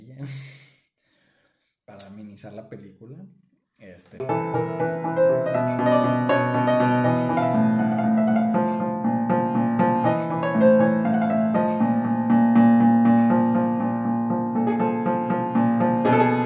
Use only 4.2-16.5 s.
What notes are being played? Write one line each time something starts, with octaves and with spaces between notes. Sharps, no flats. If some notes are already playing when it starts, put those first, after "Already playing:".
Already playing: C3
E3 A4
E3 A#4
E3 B4
E3
C5
C3
D#5
B2 E5
B2
D#5
D5
B2
B2 C#5
B2
D#5
B2
E3 D#5
E3
F5
E5
A2
A2 F#5
F#5
F5
A2
E5
A2 F#5
F5
F3
F3
A#2
F3
A#2
F3
E3 D#5
E3
C#5
A2
C5
E3 C#5
A2 F5
F#5
F5
A2 E5
F3 D#5
A#2
A#2
A#2
A#2
A#2
A#2
F3
F3
A#2
A#2
F3
A#2 A4
G#4
F3 A4
F3
F3
A#2
F3
B2 G#4
A4
G#4